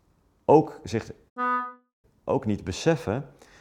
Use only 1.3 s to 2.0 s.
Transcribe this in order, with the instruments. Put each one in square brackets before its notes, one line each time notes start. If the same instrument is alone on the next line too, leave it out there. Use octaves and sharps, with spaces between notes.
[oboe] B3